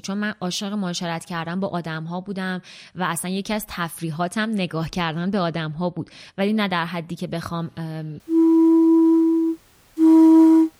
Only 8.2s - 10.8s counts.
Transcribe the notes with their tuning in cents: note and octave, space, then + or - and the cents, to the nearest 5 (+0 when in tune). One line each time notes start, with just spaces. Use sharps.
E4 -15
E4 -40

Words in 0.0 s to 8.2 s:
چون من عاشق معاشرت کردن با آدم ها بودم و اصلا یکی از تفریحاتم نگاه کردن به آدم ها بود. ولی نه در حدی که بخوام